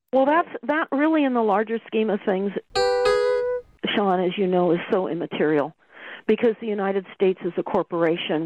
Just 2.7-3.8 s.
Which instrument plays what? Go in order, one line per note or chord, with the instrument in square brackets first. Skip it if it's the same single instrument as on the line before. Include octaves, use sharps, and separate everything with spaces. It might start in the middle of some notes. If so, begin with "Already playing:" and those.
[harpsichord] G4 [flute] B4
[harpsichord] G#4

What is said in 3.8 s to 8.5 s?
Sean, as you know, is so immaterial because the United States is a corporation.